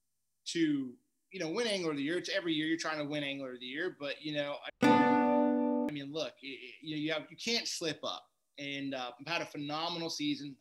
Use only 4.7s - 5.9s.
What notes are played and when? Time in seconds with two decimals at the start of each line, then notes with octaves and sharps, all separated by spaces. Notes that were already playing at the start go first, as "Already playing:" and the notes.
4.83 B3 D4